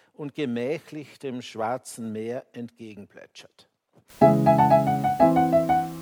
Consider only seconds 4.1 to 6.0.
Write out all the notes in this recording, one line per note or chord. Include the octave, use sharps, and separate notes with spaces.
C#3 E3 G#3 E5 G#5
E5 G#5
F#5 A5
E5 G#5
F#5
F#5
E3 C4 E5 G#5
F#5
E5
F#5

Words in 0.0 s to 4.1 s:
und gemächlich dem Schwarzen Meer entgegenplätschert.